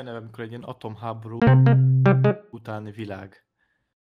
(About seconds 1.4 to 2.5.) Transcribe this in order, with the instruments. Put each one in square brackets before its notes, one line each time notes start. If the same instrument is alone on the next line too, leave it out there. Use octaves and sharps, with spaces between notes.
[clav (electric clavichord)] A#3
[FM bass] C3 [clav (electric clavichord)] C4
[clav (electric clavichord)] A#3
G3
G#3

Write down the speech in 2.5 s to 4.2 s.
utáni világ.